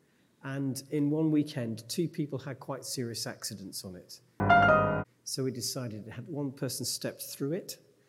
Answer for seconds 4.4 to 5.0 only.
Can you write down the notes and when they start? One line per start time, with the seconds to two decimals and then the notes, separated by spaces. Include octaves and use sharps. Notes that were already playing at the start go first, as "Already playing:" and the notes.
Already playing: G#1 G2 G3
4.50 F5 F6
4.62 F6
4.68 D#5 D#6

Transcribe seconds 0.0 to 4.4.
and in one weekend, two people had quite serious accidents on it.